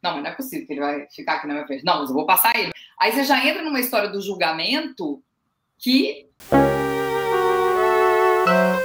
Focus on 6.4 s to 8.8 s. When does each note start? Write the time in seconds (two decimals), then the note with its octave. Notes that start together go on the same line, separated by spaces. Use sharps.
6.52 C#2 C#4 G4 A#4
7.32 F#4
7.77 A4 E5
8.47 F#3 C5 E5 F#6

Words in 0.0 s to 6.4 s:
Não, mas não é possível que ele vai ficar aqui na minha frente. Não, mas eu vou passar ele. Aí você já entra numa história do julgamento que,